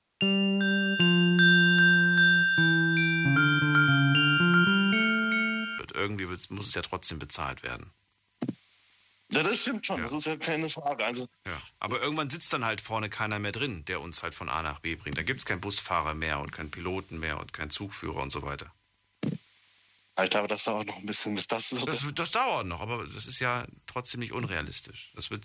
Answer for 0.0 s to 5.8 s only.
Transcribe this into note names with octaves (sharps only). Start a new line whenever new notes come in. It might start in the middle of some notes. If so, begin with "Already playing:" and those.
G3 F7
G6
F3 F7
G6
G6
G6
E3 G6
D7
C#3
D3 F6
D3
F6
C#3
D3 F7
F3
F6
G3
A3 C#7
C#7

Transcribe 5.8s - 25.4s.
wird. Irgendwie muss es ja trotzdem bezahlt werden. Ja, das stimmt schon, ja. das ist ja keine Frage. Also, ja. Aber irgendwann sitzt dann halt vorne keiner mehr drin, der uns halt von A nach B bringt. Da gibt es keinen Busfahrer mehr und keinen Piloten mehr und keinen Zugführer und so weiter. Alter, aber das dauert noch ein bisschen, bis das so. Das, das dauert noch, aber das ist ja trotzdem nicht unrealistisch. Das wird